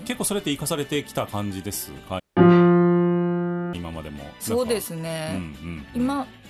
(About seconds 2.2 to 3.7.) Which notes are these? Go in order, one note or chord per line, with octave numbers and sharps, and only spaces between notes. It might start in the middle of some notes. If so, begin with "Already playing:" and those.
F3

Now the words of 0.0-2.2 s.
結構それって生かされてきた感じですか？